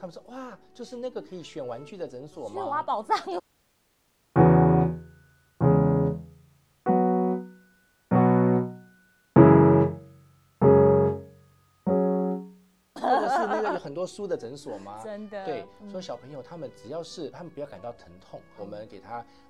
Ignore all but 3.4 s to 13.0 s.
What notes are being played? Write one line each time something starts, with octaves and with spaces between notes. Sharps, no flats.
E2 C#3 E3 B3 F#4
E2 C#3 G#3
F#3 B3 F#4 B4
B2 F#3 B3 F#4
F#2 C#3 E3 G#3 E4
F#2 C#3 G#3 C#4 G#4
F#3 C#4 G#4